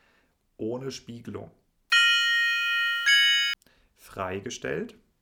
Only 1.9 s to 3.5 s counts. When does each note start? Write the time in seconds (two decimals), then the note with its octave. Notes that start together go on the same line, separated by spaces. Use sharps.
1.92 F6 A#6 D#7 F#7
3.06 G#6 C#7 F#7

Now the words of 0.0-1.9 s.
ohne Spiegelung,